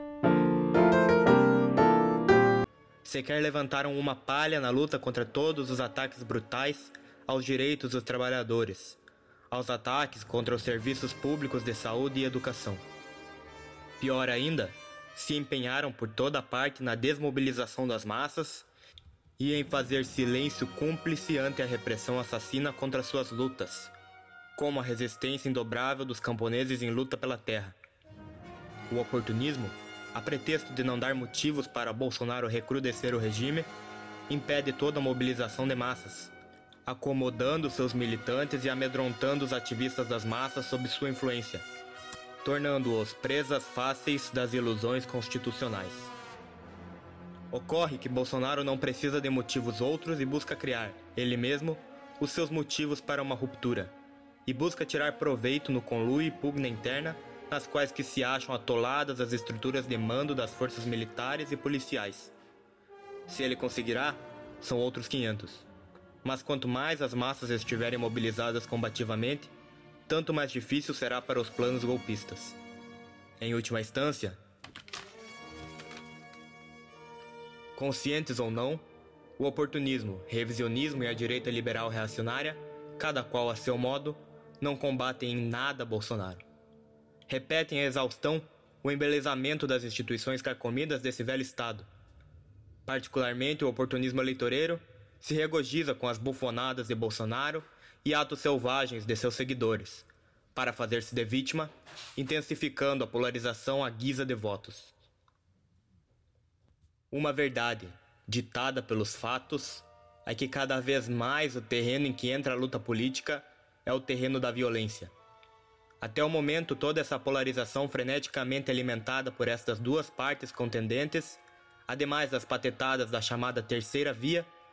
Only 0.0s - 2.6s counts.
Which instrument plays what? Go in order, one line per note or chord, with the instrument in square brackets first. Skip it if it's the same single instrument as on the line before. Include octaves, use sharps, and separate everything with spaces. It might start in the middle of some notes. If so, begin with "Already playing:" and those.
Already playing: [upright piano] D4
[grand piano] D3 F3 A#3
[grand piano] F3 A3 E4 A#4 [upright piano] F4
[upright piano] C5
A#4
[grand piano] C3 G3 A#3 D4 G4 [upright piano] A#4
[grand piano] E3 A#3 D4 F4 [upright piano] A4
[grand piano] A#2 G3 C4 [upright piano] G4